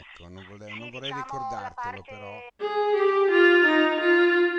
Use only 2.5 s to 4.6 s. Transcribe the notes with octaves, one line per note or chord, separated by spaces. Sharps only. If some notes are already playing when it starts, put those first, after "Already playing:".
G#4
G4
F4
D#4
F4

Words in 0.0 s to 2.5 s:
Ecco, non, vole- Sì, non vorrei diciamo ricordartelo, la parte però.